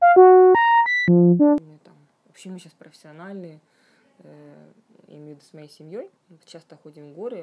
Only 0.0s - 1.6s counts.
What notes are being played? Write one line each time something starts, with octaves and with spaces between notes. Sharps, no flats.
F5
F#4
A#5
B6
F3
D4